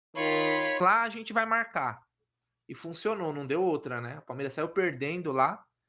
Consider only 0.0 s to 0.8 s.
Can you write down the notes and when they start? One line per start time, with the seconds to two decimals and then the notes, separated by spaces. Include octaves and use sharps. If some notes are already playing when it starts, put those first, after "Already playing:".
0.17 D#3 F4 C#5 B5 C#6